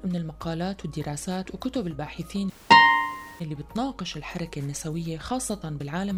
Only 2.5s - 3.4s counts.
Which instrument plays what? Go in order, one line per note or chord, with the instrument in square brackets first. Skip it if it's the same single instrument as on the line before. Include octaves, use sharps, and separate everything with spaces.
[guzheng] A#5 C6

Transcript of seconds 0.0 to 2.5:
من المقالات والدراسات وكتب الباحثين